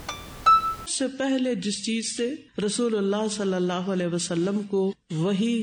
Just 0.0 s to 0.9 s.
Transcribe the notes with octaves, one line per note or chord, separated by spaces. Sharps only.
D6
E6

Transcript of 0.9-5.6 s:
سے پہلے جس چیز سے رسول اللہ صلی اللہ علیہ وسلم کو وہی